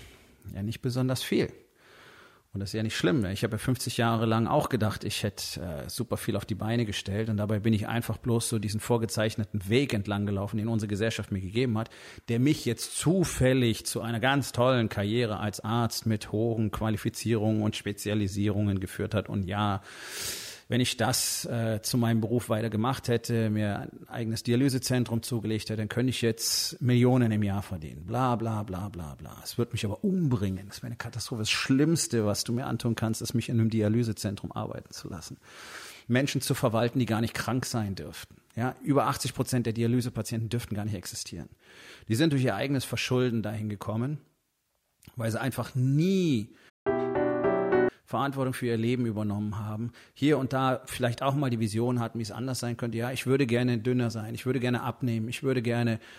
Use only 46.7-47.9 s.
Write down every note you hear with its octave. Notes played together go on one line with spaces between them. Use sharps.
B2 E4 G4
B2 D4 F#4
F#3 E4 G4
B2 D4 F#4